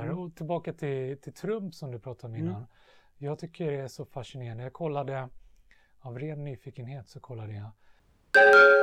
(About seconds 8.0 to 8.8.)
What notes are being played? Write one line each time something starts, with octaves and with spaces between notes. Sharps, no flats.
G#4 C#5 G5 G6
F6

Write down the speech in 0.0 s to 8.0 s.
Mm. Och tillbaka till, till Trump som du pratade om innan. Mm. Jag tycker det är så fascinerande. Jag kollade, av ren nyfikenhet så kollade jag.